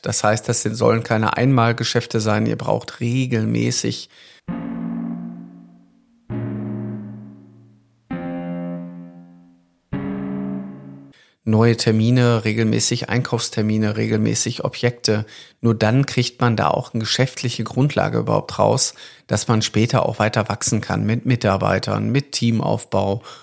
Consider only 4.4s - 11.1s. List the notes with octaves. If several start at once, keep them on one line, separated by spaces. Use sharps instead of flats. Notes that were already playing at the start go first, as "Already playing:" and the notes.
F3 A#3 C#4
A#2 G#3 C#4
F3 C4
C#3 G3 C#4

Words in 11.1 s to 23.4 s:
neue Termine, regelmäßig Einkaufstermine, regelmäßig Objekte. Nur dann kriegt man da auch eine geschäftliche Grundlage überhaupt raus, dass man später auch weiter wachsen kann mit Mitarbeitern, mit Teamaufbau